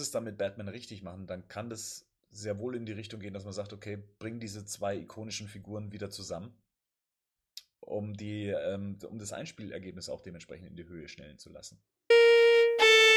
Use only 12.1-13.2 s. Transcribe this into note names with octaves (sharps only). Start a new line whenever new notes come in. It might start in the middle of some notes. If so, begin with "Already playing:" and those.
Already playing: A#4
A4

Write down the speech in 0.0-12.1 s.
es dann mit Batman richtig machen, dann kann das sehr wohl in die Richtung gehen, dass man sagt, okay, bring diese zwei ikonischen Figuren wieder zusammen, um die, ähm, um das Einspielergebnis auch dementsprechend in die Höhe stellen zu lassen.